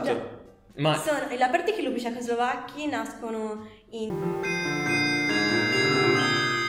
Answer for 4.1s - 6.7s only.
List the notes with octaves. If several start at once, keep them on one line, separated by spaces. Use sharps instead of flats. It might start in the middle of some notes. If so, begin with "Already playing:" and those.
Already playing: D#3 F3 G3
F3
F3 G6 C7 D#7
D3
A#2 G6 C7 D#7
G#2 G#6 C7 F7
A#2
C3 G#6 C7 F7
D3
C3
A#2
D#6 G6 C7 G7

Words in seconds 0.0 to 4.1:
Già. Ma... Sono, la parte che i lupi cecoslovacchi nascono in...